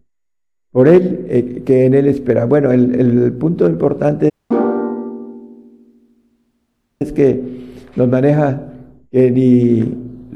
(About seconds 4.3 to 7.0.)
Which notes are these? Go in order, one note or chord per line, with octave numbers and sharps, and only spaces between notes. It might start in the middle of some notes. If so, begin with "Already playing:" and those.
A#3 B3 D4 F4 G4 A#4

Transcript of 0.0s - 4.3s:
Por él eh, que en él espera. Bueno, el, el punto importante